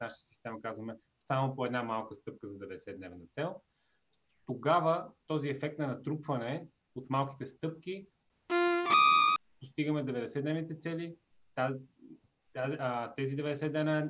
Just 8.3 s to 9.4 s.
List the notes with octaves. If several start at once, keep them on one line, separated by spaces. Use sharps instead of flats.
F4
D6 D#6